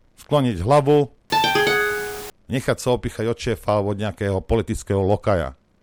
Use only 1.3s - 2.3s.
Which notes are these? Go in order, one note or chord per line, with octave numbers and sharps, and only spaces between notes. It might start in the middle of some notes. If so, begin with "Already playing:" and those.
A5
G5
G#4
F#5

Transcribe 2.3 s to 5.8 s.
nechať sa opichať od šéfa alebo od nejakého politického lokaja.